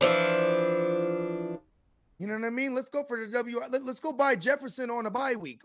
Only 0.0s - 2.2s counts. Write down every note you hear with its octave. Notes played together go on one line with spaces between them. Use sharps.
E3 F3 D4